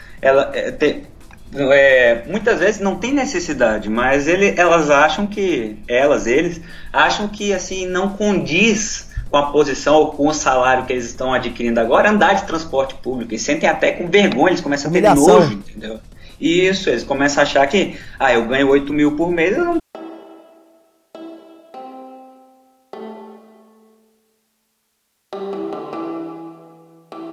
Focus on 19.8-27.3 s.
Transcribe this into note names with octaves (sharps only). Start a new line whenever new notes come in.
E4
E4
C4
A3
G3
E3
D3
E3
E3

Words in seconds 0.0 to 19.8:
ela, é, tem, é, muitas vezes não tem necessidade, mas ele, elas acham que. Elas, eles, acham que assim não condiz com a posição ou com o salário que eles estão adquirindo agora, andar de transporte público. Eles sentem até com vergonha, eles começam a ter nojo, entendeu? Isso, eles começam a achar que, ah, eu ganho 8 mil por mês, eu não